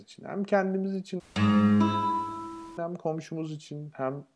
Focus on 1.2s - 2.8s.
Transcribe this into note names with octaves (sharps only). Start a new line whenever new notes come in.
G#2
E4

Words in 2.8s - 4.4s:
hem komşumuz için hem